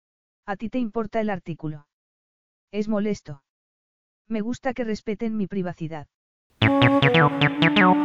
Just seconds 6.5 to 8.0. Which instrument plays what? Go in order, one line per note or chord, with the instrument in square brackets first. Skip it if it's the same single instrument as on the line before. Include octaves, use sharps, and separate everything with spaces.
[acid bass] A2 [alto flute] C#4
[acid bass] B2
[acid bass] C#3 [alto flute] B3
[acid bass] E3
D3
[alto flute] C#4
[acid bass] D3
[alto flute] D4
[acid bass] E3
G#3
F#3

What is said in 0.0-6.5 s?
¿A ti te importa el artículo? Es molesto. Me gusta que respeten mi privacidad.